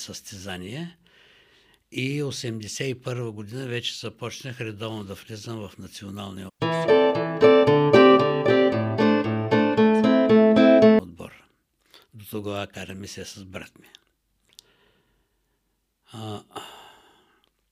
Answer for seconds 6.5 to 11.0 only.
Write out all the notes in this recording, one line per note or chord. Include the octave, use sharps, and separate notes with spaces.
E3
C4 A4 D5
E3
C4 A4 D5
D3
C4 G4 D5
D3
C4 G4 D5
A2
A3 D4 C5
A2
A3 D4 C5
A3
C4 E4
A3
C4 E4
A3